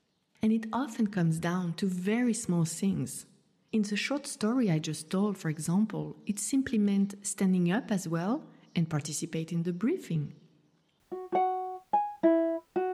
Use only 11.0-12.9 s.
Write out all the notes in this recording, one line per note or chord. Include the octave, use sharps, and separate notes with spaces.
F#4
F#4 F#5
G#5
E4
F#4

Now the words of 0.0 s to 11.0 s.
And it often comes down to very small things in the short story I just told, for example, it simply meant standing up as well and participate in the briefing.